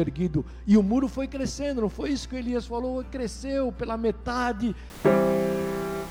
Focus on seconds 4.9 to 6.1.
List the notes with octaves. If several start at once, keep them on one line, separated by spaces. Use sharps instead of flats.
E3 G3 C4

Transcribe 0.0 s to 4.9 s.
erguidos. E o muro foi crescendo, não foi isso que Elias falou? Cresceu pela metade.